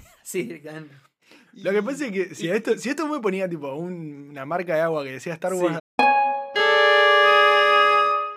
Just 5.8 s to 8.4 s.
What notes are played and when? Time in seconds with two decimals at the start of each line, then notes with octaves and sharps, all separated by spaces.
5.99 C#5 G#5
6.56 G#4 A4 D5
7.25 D#6